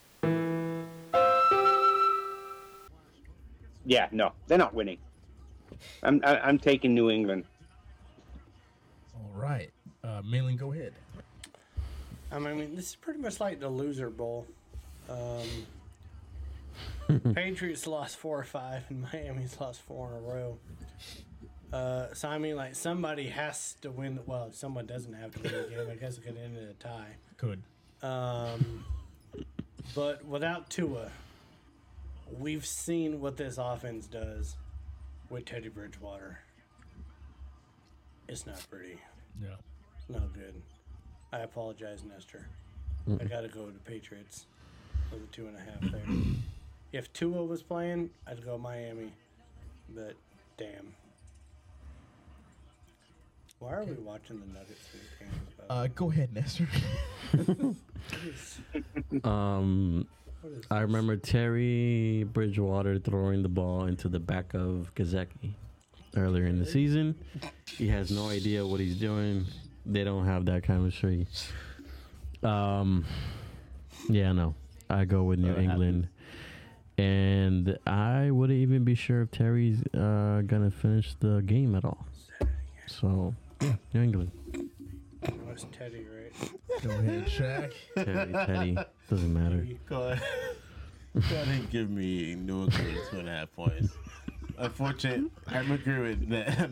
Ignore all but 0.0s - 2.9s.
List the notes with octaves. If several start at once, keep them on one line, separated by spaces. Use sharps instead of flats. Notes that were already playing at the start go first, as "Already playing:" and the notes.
E3
C5 F5 E6
G4